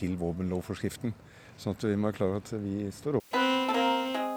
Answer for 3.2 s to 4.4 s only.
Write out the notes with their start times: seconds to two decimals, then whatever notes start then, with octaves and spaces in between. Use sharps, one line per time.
3.33 B3 C4 B4
3.68 A4
3.74 A#3 C4 A#4
4.14 G#3 G#4